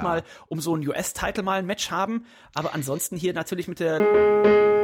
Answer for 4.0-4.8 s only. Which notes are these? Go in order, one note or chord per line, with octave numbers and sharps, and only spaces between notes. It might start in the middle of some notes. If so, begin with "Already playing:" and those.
Already playing: G#3
G#3
G#3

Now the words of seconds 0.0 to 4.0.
mal um so ein US-Title mal ein Match haben, aber ansonsten hier natürlich mit der